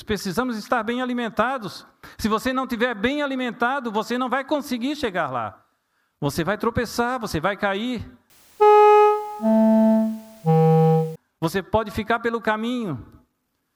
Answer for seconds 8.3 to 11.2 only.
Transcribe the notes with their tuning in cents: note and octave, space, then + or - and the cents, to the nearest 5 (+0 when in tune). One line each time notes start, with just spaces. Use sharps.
G#4 +20
A3 +5
E3 -45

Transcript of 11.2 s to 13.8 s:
você pode ficar pelo caminho.